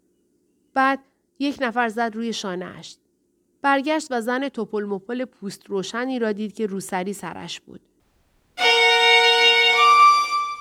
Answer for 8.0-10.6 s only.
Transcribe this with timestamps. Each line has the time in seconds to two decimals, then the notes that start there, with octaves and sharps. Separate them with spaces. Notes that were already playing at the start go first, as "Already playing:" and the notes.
8.59 A#4 F#5
9.74 D6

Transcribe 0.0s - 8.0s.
بعد یک نفر زد روی شانهاش. برگشت و زن توپل مپل پوست روشنی را دید که روسری سرش بود.